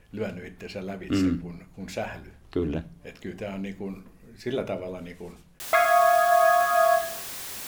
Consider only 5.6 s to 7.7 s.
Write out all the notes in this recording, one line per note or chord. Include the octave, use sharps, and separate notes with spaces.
E5 F5 C#6 D#6 G#6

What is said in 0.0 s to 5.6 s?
lyönyt itsensä lävitse mm. kuin, kuin sähly. Kyllä. Että kyllä tämä on niin kuin, sillä tavalla niin kuin,